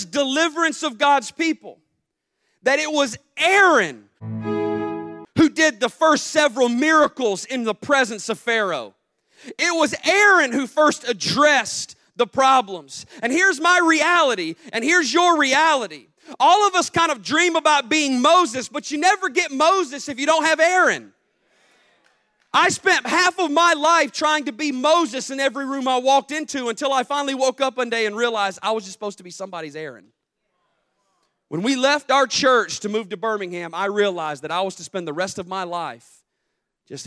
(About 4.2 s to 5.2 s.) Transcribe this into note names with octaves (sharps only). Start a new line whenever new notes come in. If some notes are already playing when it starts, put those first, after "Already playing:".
Already playing: A2 E3
E4 G#4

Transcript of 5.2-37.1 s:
who did the first several miracles in the presence of Pharaoh. It was Aaron who first addressed the problems. And here's my reality, and here's your reality. All of us kind of dream about being Moses, but you never get Moses if you don't have Aaron. I spent half of my life trying to be Moses in every room I walked into until I finally woke up one day and realized I was just supposed to be somebody's Aaron. When we left our church to move to Birmingham, I realized that I was to spend the rest of my life just